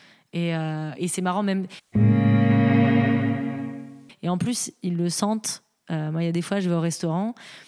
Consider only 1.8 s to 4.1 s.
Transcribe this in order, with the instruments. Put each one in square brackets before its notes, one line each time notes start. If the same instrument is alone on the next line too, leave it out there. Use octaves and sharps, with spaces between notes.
[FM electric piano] A2 G#3 [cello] C#3 A#3